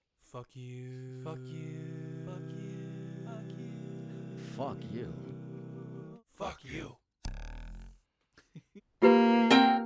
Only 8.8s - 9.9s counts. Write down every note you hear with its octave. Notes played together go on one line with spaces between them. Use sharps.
A#3 F4 G4 B4
C4 A#4 G5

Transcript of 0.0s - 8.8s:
Fuck you. Fuck you. Fuck you. Fuck you. Fuck you. Fuck you.